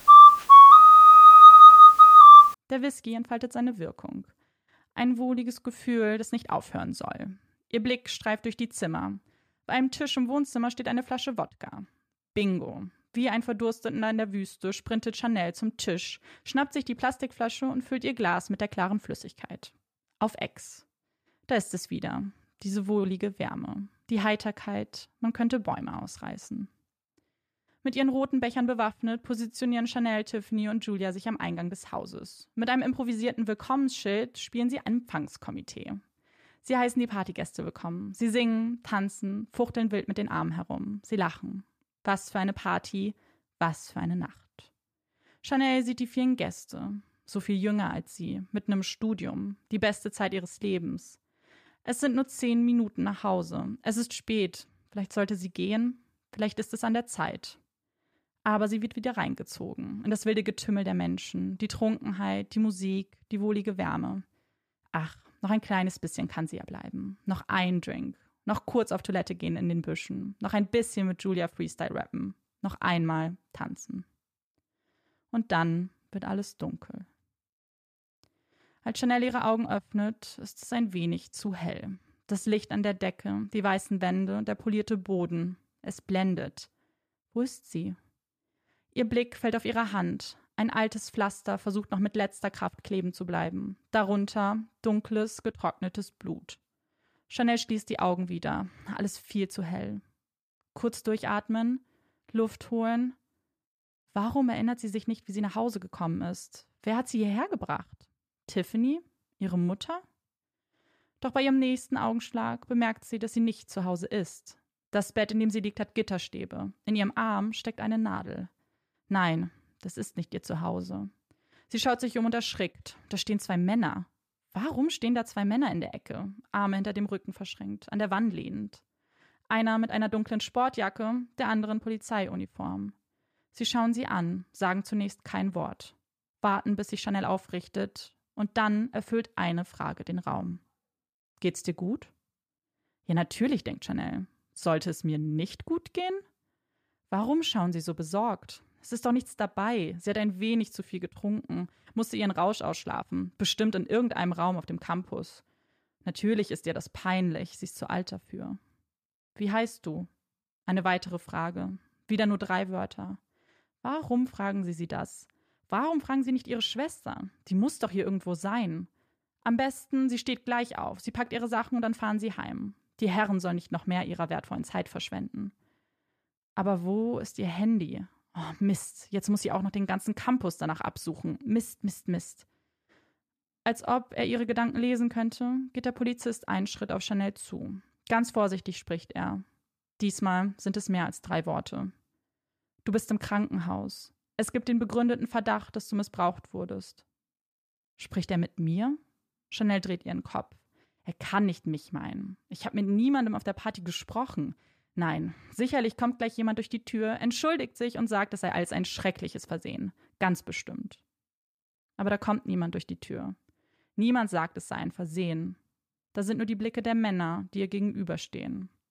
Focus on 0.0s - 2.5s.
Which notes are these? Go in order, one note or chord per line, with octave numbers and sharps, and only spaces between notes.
D6
C#6
D#6
D#6
D6